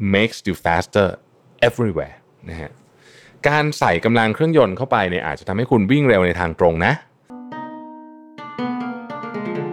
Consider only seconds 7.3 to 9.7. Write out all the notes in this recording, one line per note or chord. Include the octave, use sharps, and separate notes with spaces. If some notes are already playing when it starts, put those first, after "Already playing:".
Already playing: B3 D4
D#4
D4
B3
A#3
D4
A#3
G#3
F3
D3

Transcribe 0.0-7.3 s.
makes you faster everywhere นะฮะการใส่กำลังเครื่องยนต์เข้าไปเนี่ยอาจจะทำให้คุณวิ่งเร็วในทางตรงนะ